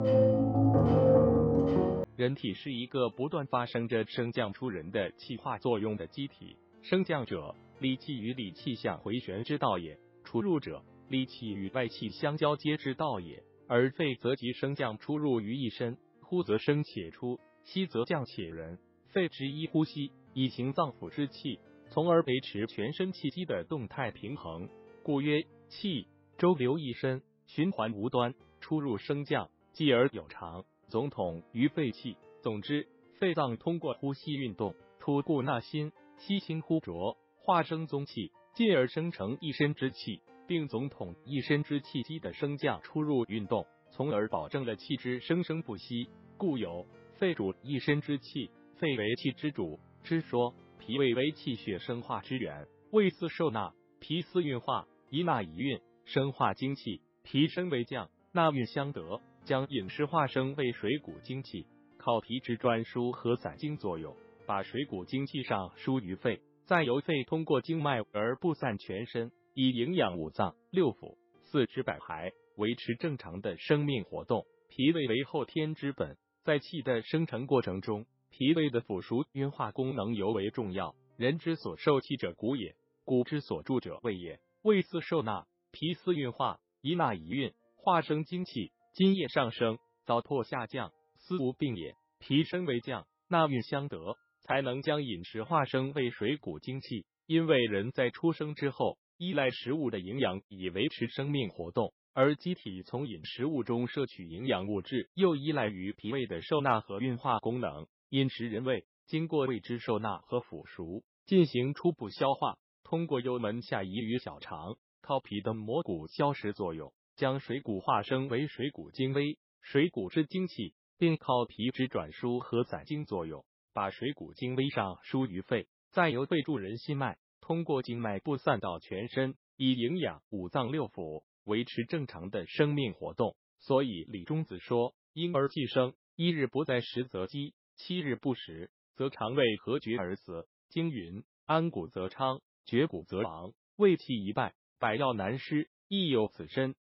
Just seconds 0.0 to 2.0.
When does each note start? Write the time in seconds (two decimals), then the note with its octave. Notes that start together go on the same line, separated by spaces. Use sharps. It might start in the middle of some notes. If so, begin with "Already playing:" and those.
Already playing: A2 C3
0.13 A2
0.33 A1
0.54 A1
0.74 D#2 C#3
0.86 C3
0.94 D#2 C#3
1.15 D#2
1.35 D#2
1.55 F#2 D#3
1.76 F#3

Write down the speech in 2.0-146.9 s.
人体是一个不断发生着升降出人的气化作用的机体。升降者，理气与理气相回旋之道也；出入者，理气与外气相交接之道也。而肺则即升降出入于一身，呼则升且出，吸则降且人。肺之一呼吸，以行脏腑之气。从而维持全身气机的动态平衡，故曰气周流一身，循环无端，出入升降，继而有常。总统于肺气。总之，肺脏通过呼吸运动，吐故纳新，吸清呼浊，化生宗气，进而生成一身之气，并总统一身之气机的升降出入运动，从而保证了气之生生不息。故有肺主一身之气，肺为气之主之说。脾胃为气血生化之源，胃司受纳，脾司运化，以纳以运，生化精气。脾身为降，纳运相得，将饮食化生为水谷精气，靠脾之专输和散精作用，把水谷精气上输于肺，再由肺通过经脉而布散全身，以营养五脏六腑、四肢百骸。维持正常的生命活动。脾胃为后天之本，在气的生成过程中，脾胃的腐熟运化功能尤为重要。人之所受气者骨也，骨之所住者胃也。胃司受纳，脾司运化，一纳一运，化生精气。津液上升，糟粕下降，思无病也。脾升为降，纳运相得，才能将饮食化生为水谷精气。因为人在出生之后，依赖食物的营养以维持生命活动。而机体从饮食物中摄取营养物质，又依赖于脾胃的受纳和运化功能。饮食人胃经过胃之受纳和腐熟，进行初步消化，通过幽门下移于小肠，靠脾的膜骨消食作用，将水谷化生为水谷精微，水谷之精气，并靠脾之转输和散精作用，把水谷精微上输于肺，再由肺助人心脉，通过经脉布散到全身，以营养五脏六腑。维持正常的生命活动，所以李中子说：“婴儿既生，一日不在食则饥，七日不食则肠胃合绝而死。”经云：“安谷则昌，绝骨则亡。胃气一败，百药难施，亦有此身。